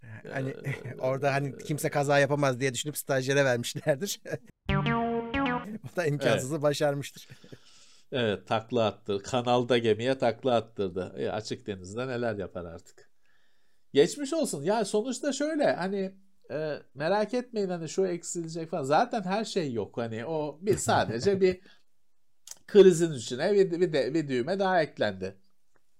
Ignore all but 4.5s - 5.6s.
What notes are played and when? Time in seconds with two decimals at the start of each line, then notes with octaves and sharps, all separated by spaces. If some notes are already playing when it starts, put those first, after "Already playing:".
4.69 D3 G3
4.86 A#3
5.34 E3 C#4
5.46 B3